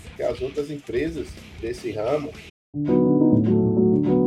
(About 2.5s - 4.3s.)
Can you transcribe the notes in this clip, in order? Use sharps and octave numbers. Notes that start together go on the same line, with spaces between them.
D3
F#3 B3 D#4
D3
F#3 B3 D#4
A2
F#3 A3
A2
F#3 A3
D3
F#3 B3